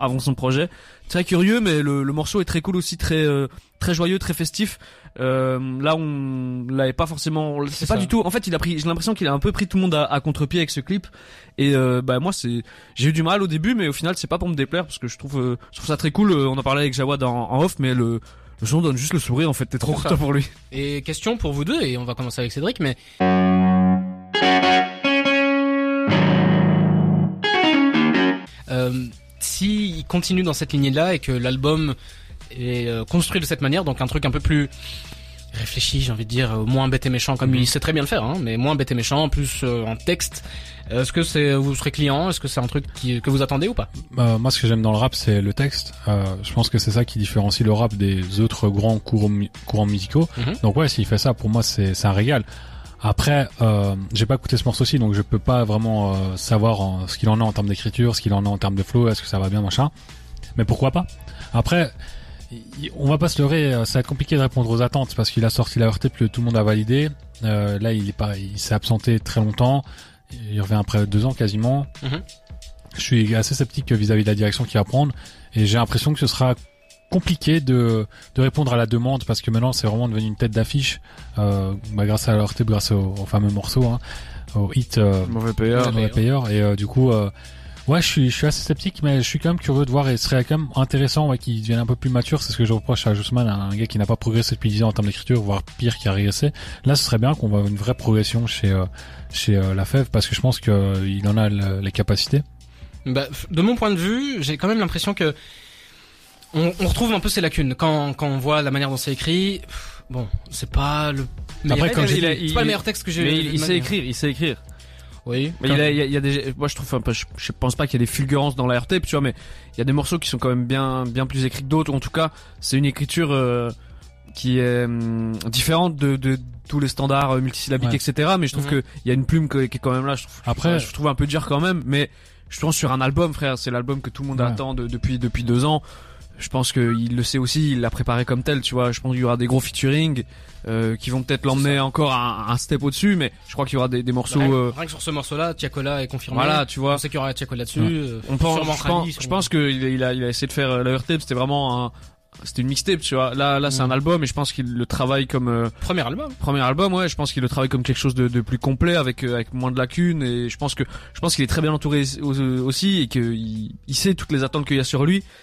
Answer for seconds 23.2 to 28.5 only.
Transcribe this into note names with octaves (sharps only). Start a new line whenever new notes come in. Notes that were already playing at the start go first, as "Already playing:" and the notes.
Already playing: F#2 F#3 C#4 F#4
G#4
C#4 F#4
C#4 F#4
C#4
C#4
G#2 D#3 F#3
G#4
F#4
D#4
C#4
A#3 D#4
C#4 F#4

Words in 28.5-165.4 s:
euh, s'il continue dans cette lignée-là et que l'album est euh, construit de cette manière, donc un truc un peu plus réfléchi, j'ai envie de dire, euh, moins bête et méchant, comme il sait très bien le faire, hein, mais moins bête et méchant, plus euh, en texte, est-ce que c'est vous serez client? Est-ce que c'est un truc qui, que vous attendez ou pas? Euh, moi, ce que j'aime dans le rap, c'est le texte. Euh, je pense que c'est ça qui différencie le rap des autres grands courants, mu- courants musicaux. Mhm. Donc ouais, s'il fait ça, pour moi, c'est un régal. Après, euh, j'ai pas écouté ce morceau-ci, donc je peux pas vraiment euh, savoir en- ce qu'il en a en termes d'écriture, ce qu'il en a en termes de flow, est-ce que ça va bien, machin. Mais pourquoi pas Après, on va pas se leurrer, euh, ça va être compliqué de répondre aux attentes parce qu'il a sorti la RT que tout le monde a validé. Euh, là, il est pas, il s'est absenté très longtemps. Il revient après deux ans quasiment. Mhm. Je suis assez sceptique vis-à-vis de la direction qu'il va prendre et j'ai l'impression que ce sera compliqué de, de répondre à la demande parce que maintenant c'est vraiment devenu une tête d'affiche euh, bah, grâce à leur grâce au, au fameux morceau, hein, au hit euh, Mauvais payeur. mauvais payeur. Et euh, du coup euh, ouais je suis je suis assez sceptique mais je suis quand même curieux de voir et ce serait quand même intéressant ouais, qu'il devienne un peu plus mature. C'est ce que je reproche à Jossman un gars qui n'a pas progressé depuis 10 ans en termes d'écriture voire pire qui a régressé. Là ce serait bien qu'on voit une vraie progression chez euh, chez euh, la Fève parce que je pense que euh, il en a le- les capacités. Bah, de mon point de vue, j'ai quand même l'impression que on, on retrouve un peu ces lacunes quand, quand on voit la manière dont c'est écrit. Bon, c'est pas le meilleur, Après, comme dit, pas il- le meilleur texte que j'ai. Mais il, il sait écrire, il sait écrire. Oui. Mais il, a, il, y a, il y a des, moi je trouve, enfin, je, je pense pas qu'il y a des fulgurances dans la RT, tu vois, mais il y a des morceaux qui sont quand même bien, bien plus écrits que d'autres. En tout cas, c'est une écriture euh, qui est hum, différente de, de tous les standards euh, multisyllabiques, Ouais. etc. Mais je trouve Mhm. que il y a une plume que- qui est quand même là. Je trouve, Après- je trouve un peu dur quand même, mais je pense sur un album, frère, c'est l'album que tout le monde Ouais. attend de- depuis depuis deux ans. Je pense qu'il le sait aussi, il l'a préparé comme tel, tu vois. Je pense qu'il y aura des gros featuring euh, qui vont peut-être l'emmener encore un, un step au-dessus, mais je crois qu'il y aura des, des morceaux. rien, euh, rien que sur ce morceau-là, Tiakola est confirmé. voilà, tu vois. On sait qu'il y aura Tiakola dessus. Ouais. euh, On pense, je pense, je qu'il a, il a, il a essayé de faire euh, la c'était vraiment un, c'était une mixtape, tu vois. Là, là, c'est un album et je pense qu'il le travaille comme euh, Premier album. premier album, ouais. Je pense qu'il le travaille comme quelque chose de, de plus complet avec euh, avec moins de lacunes et je pense que je pense qu'il est très bien entouré au- aussi et qu'il il sait toutes les attentes qu'il y a sur lui,